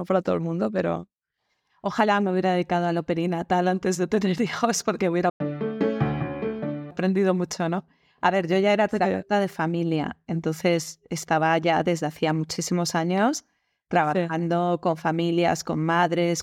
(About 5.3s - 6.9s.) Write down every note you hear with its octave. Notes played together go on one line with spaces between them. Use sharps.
D3 D4
A3
A3 C#4
D2
D2
A3
D3 D4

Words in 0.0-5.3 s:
para todo el mundo, pero... Ojalá me hubiera dedicado a lo perinatal antes de tener hijos porque hubiera